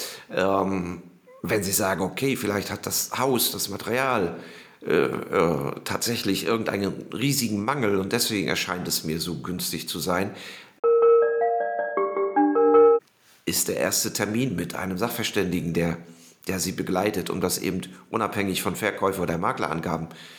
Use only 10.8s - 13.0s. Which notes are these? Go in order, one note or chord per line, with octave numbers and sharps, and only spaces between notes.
A#4
A#4
D5
F5
D5
D5
G4
G4
D4
A#4
A#4